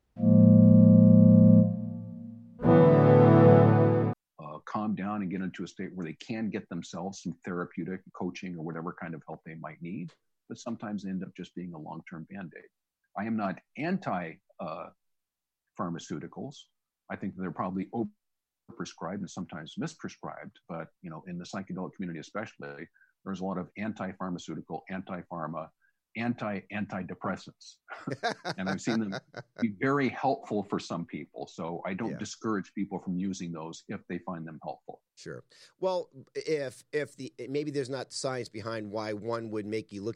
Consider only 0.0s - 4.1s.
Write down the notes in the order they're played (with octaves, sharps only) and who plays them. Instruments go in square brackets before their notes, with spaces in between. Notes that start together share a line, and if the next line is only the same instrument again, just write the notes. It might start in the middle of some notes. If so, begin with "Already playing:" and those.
[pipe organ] A2 F3 G#3 A#3
[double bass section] A2 D3 E3 F#3 B3